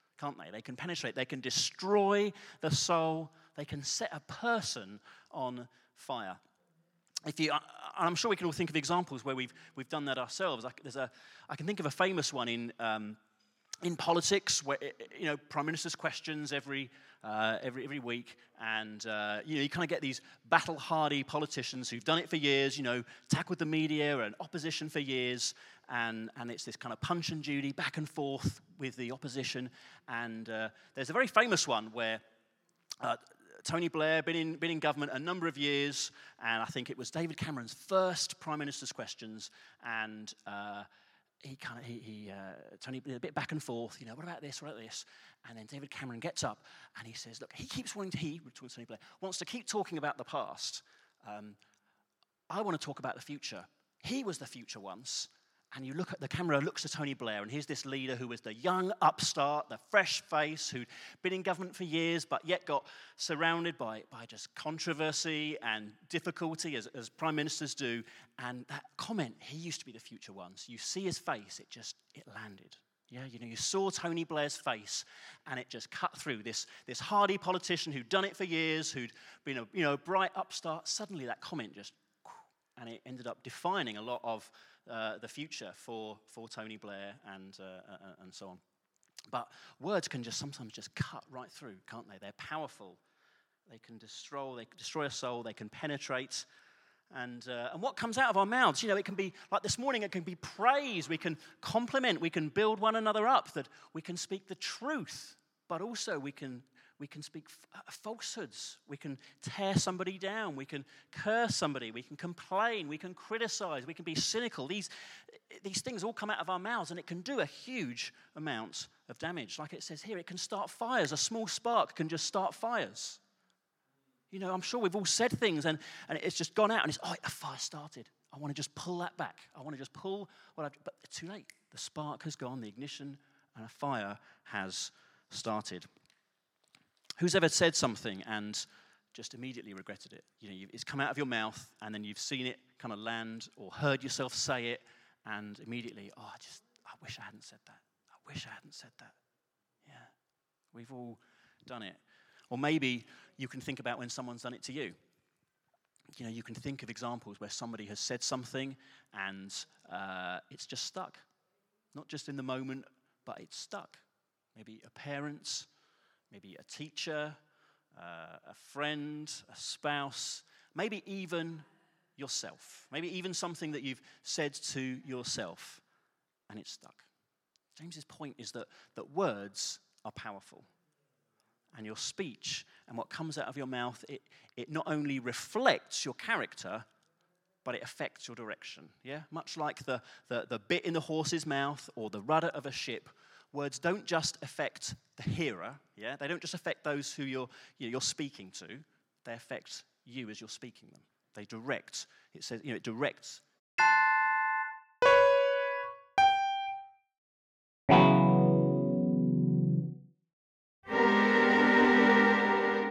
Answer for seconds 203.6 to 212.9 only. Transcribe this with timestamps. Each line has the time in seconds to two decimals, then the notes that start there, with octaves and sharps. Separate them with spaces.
203.78 A5 C6 F#6 A6 C7 E7
205.02 B4 C#5
206.18 G5
207.89 C#3 E3 F#3 B3
210.89 G#3 B3 C4 D4 G4 A#4